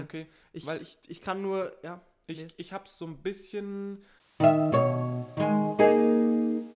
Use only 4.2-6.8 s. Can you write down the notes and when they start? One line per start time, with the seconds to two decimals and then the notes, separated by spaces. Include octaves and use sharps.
4.40 D#3 E5
4.72 B2 C#5
5.37 D#3 G#3
5.79 A#3 D#4 G#4